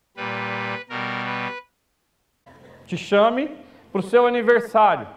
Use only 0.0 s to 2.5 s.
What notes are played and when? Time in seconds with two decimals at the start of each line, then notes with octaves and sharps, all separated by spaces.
0.17 A#2 G3 B4
0.89 B2 G3 A#4
1.26 B4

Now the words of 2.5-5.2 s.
te chame para o seu aniversário.